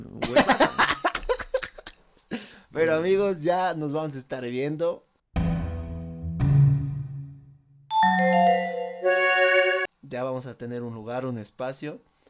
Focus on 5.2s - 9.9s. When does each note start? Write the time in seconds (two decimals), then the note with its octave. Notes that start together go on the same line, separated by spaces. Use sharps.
5.36 E2
6.40 A#2 C#3
7.91 A5
8.03 F#3
8.19 C5
8.33 F5
8.47 B4
9.02 F#4 C#5